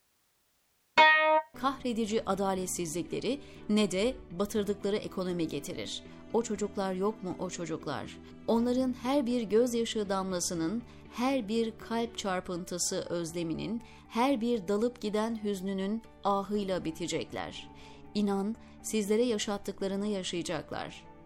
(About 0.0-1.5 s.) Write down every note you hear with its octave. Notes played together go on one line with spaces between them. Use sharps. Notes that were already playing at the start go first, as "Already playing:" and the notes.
D#4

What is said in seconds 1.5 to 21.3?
kahredici adaletsizlikleri ne de batırdıkları ekonomi getirir. O çocuklar yok mu o çocuklar? Onların her bir gözyaşı damlasının, her bir kalp çarpıntısı özleminin, her bir dalıp giden hüznünün ahıyla bitecekler. İnan sizlere yaşattıklarını yaşayacaklar.